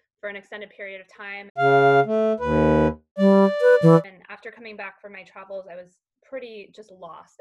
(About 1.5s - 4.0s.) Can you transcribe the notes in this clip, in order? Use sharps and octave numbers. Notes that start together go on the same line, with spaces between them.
C#3 F5
A3
D#2 B4
G3 D5
B4
E3